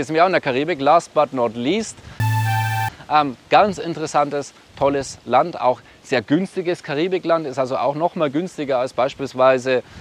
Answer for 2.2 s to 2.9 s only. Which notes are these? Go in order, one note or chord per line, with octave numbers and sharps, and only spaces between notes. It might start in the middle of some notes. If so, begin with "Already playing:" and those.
Already playing: A2 C4 A5
G5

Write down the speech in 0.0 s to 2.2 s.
Ist mir auch in der Karibik, last but not least.